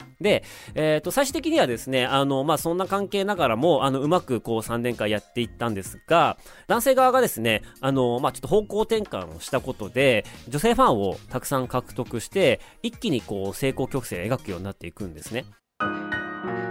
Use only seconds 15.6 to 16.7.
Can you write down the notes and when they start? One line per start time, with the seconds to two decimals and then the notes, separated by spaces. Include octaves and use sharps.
15.80 G#2 F3 D#6 F#6
16.12 F#6 A#6
16.43 A#2 F#3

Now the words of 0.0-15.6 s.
で、えっ、ー、と、最終的にはですね、あの、まあ、そんな関係ながらも、あの、うまくこう3年間やっていったんですが、男性側がですね、あの、まあ、ちょっと方向転換をしたことで、女性ファンをたくさん獲得して、一気にこう、成功曲線を描くようになっていくんですね。